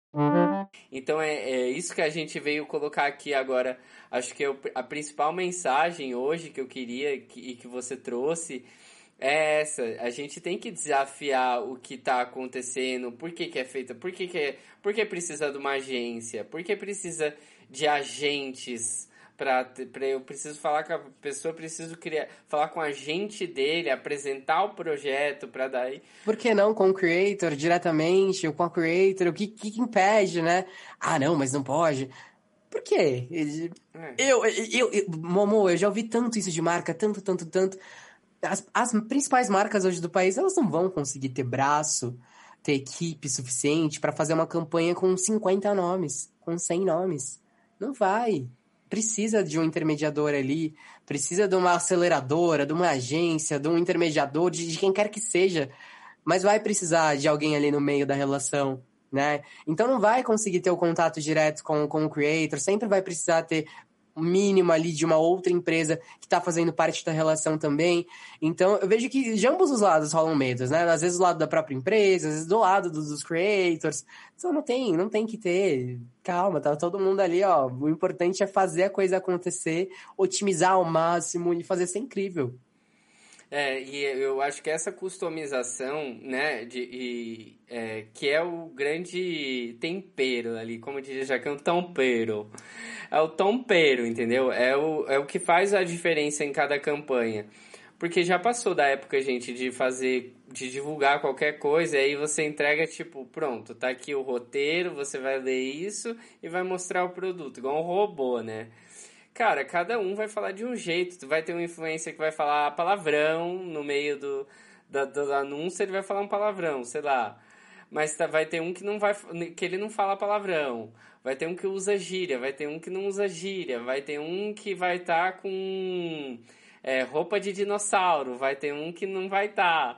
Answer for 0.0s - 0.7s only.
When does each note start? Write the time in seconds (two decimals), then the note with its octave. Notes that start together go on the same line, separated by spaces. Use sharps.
0.16 D3 D4
0.33 F3
0.50 G3